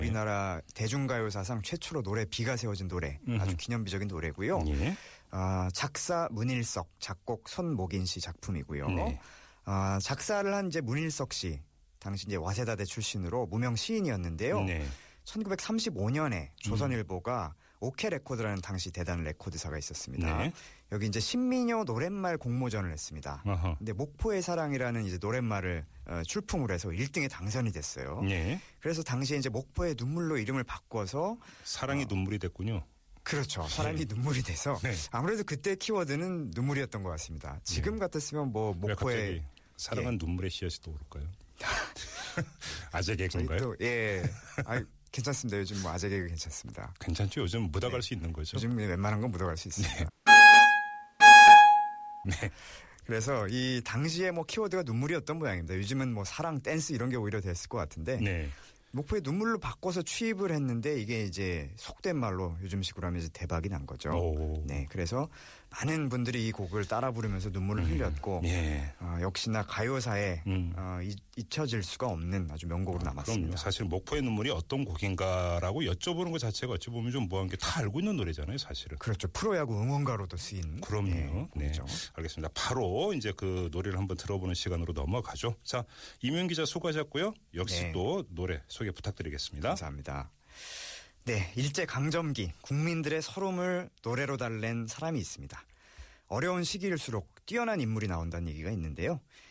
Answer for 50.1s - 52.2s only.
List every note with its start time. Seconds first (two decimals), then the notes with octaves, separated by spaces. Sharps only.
50.27 G#5
51.21 G#5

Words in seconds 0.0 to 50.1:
우리나라 대중가요 사상 최초로 노래비가 세워진 노래. 아주 기념비적인 노래고요. 예. 아, 작사 문일석, 작곡 손목인 씨 작품이고요. 네. 아, 작사를 한 이제 문일석 씨. 당시 이제 와세다대 출신으로 무명 시인이었는데요. 네. 1935년에 조선일보가 오케 레코드라는 당시 대단 레코드사가 있었습니다. 네. 여기 이제 신민요 노랫말 공모전을 했습니다. 아하. 근데 목포의 사랑이라는 이제 노랫말을 어, 출품을 해서 1등에 당선이 됐어요. 예. 그래서 당시에 이제 목포의 눈물로 이름을 바꿔서 사랑이 눈물이 됐군요. 그렇죠. 사랑이 눈물이 돼서 네. 아무래도 그때 키워드는 눈물이었던 것 같습니다. 지금 같았으면 뭐왜 목포의 사랑은 눈물의 씨앗이 떠오를까요? 아재 저희 개그인가요? 또 예. 아 괜찮습니다. 요즘 뭐 아재 개그 괜찮습니다. 괜찮죠? 요즘 묻어갈 수 있는 거죠. 요즘 웬만한 건 묻어갈 수 있습니다.